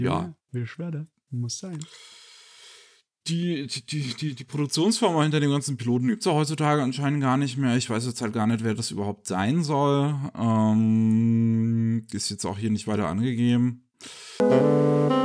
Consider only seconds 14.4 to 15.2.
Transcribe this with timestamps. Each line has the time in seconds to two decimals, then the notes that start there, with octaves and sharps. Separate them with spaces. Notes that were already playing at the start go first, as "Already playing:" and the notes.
Already playing: G#3 B3
14.50 C3
14.62 D3
15.09 C4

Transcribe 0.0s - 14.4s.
ja. Beschwerde. Muss sein. die, die, die, die, Produktionsfirma hinter dem ganzen Piloten gibt's ja heutzutage anscheinend gar nicht mehr. Ich weiß jetzt halt gar nicht, wer das überhaupt sein soll. Ähm, ist jetzt auch hier nicht weiter angegeben.